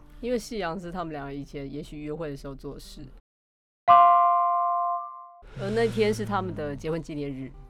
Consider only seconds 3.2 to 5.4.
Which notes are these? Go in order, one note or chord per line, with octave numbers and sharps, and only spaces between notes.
F5 C6 D6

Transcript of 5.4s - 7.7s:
而那天是他们的结婚纪念日。